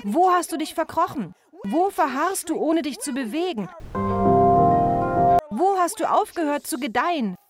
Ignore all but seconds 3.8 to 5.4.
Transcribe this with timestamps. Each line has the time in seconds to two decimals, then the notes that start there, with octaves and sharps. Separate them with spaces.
3.95 G2 C5
4.10 A#3
4.19 G3
4.25 C3 F3 C5
4.41 C5
4.56 A#2 D#3 C4
4.71 D#5
4.86 C4
5.01 F4
5.16 C3 F3 A#3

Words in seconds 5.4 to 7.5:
Wo hast du aufgehört zu gedeihen?